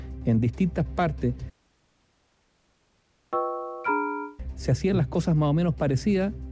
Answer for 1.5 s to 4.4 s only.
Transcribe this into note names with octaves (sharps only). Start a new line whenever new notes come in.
F4 B4 D#5 G5 C#6 E6
D4 G#4 A#5 B5 F6 D7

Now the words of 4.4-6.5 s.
se hacían las cosas más o menos parecidas,